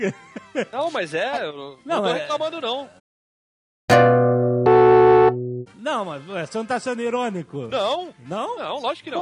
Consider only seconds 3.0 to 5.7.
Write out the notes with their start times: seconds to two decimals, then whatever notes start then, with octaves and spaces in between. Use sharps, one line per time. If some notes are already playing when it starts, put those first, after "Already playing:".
3.90 B2 F4 D5
4.66 F#4 A4